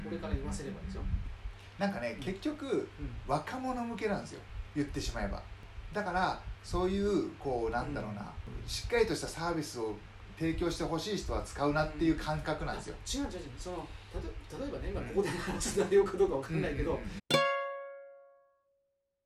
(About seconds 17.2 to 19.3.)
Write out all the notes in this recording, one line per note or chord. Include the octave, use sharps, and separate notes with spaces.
C#5 F5